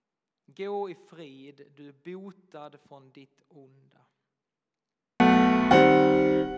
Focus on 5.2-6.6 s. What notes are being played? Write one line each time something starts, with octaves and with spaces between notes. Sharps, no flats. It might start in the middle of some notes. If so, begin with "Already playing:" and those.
Already playing: B1 B2 A3 F#5
D#3 G3 C4 F#5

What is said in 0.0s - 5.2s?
Gå i frid, du är botad från ditt onda.